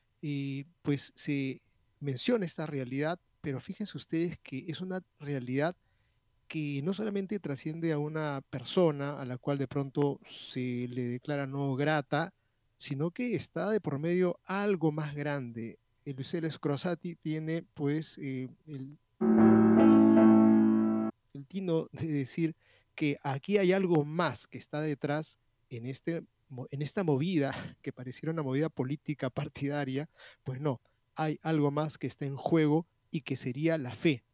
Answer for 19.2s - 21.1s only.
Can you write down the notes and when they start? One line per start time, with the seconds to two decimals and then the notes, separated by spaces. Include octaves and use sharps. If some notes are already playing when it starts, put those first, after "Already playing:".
Already playing: A1 A2 F#3
19.38 A1 A2 F#3
19.77 A2 A3 C#4
20.16 A2 A3 C#4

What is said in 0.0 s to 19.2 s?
y pues se menciona esta realidad, pero fíjense ustedes que es una realidad que no solamente trasciende a una persona a la cual de pronto se le declara no grata, sino que está de por medio algo más grande. El Luis Crosati tiene pues eh, el,